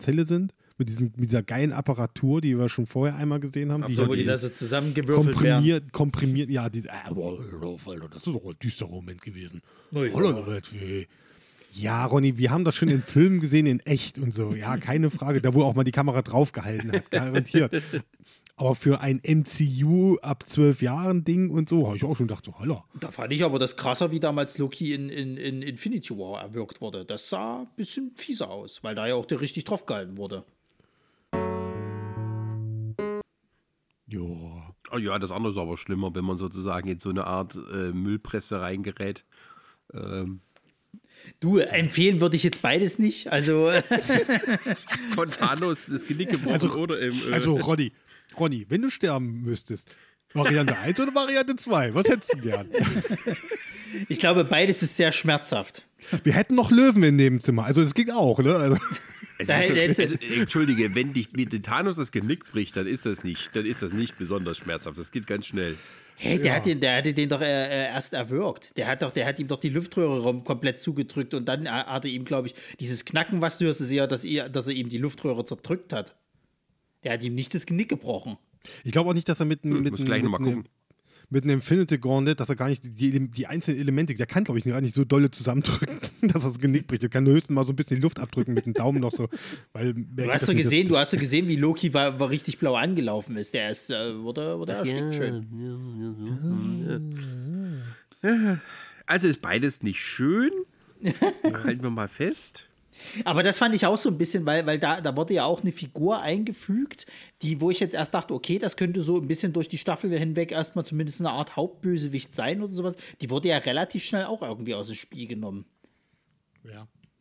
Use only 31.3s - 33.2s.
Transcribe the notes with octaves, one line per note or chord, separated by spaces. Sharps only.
F#2 F#3 A3
G#2
A2
G#3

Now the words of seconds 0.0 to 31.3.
Zelle sind? Mit, diesem, mit dieser geilen Apparatur, die wir schon vorher einmal gesehen haben. Ach so, die wo die da so zusammengewürfelt komprimiert, werden. Komprimiert, ja, diese, äh, das ist doch ein düsterer Moment gewesen. Oh, ja. Ja, Ronny, wir haben das schon in Filmen gesehen, in echt und so. Ja, keine Frage. Da, wo auch mal die Kamera draufgehalten hat, garantiert. Aber für ein MCU ab zwölf Jahren Ding und so, habe ich auch schon gedacht, so, holla. Da fand ich aber das krasser, wie damals Loki in, in, in Infinity War erwirkt wurde. Das sah ein bisschen fieser aus, weil da ja auch der richtig draufgehalten wurde.